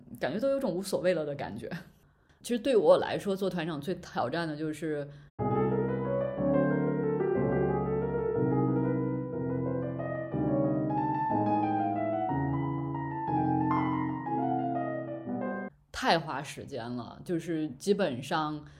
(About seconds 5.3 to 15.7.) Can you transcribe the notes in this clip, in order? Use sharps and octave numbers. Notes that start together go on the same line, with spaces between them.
C2 B2 G3 G#4
G#4
A4
A4
A#4
B4
C#5
D5
D2 D3 F#3 A3 C4 C#5
C#5
C5
A#4
A#4
A4
G4
C#2 B2 F#3 A3 C#4 C5
G4
G#4
A4
A#4
A#4
A4
A4
C2 C3 D#3 F#3 A#4
G#4
B4
A#4
B4
F2 C3 E3 A#4
B4
C5
D5
D#5
D5
D2 C3 D#3 G3 D5
C#5
D#5
G#5
A5
A5
A2 E3 G#3 B3 D#4 G#5
G#5
G5
F5
E5
F#5
E2 C#3 E3 A#5
B5
B5
A#5
A5
F2 C3 D#3 G#5
G5
G#5
A5
C6
B5
A#5
A#5
C3 E3 A3 C4 E4 G#5
F5
F#5
F5
D#5
D5
D5
B2 G3 B3
C5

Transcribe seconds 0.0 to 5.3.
感觉，都有种无所谓了的感觉。其实对我来说，做团长最挑战的就是